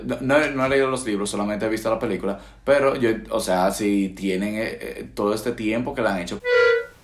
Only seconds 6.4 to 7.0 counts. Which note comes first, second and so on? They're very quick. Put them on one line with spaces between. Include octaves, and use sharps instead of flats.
B4 C#5 A#4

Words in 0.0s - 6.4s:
No, he- no he leído los libros, solamente he visto la película. Pero yo, o sea, si tienen eh, eh, todo este tiempo que le han hecho